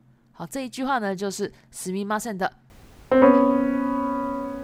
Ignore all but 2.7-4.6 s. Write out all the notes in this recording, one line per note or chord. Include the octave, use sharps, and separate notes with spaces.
C4
B3 C#4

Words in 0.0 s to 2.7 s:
好，这一句话呢，就是史密马森的